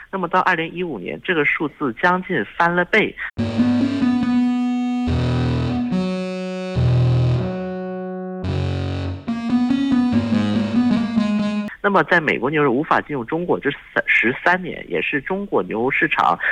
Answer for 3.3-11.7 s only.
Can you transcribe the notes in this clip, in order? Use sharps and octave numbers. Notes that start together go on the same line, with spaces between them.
G#2 A#3
B3
C#4
B3
B3
E2 B2
F#3
E2 B2
F#2 C#3
A#3
B3
C#4
B3
G#2 A#3
G#3
A#3
B3
G#3
A#3
G#3
G#3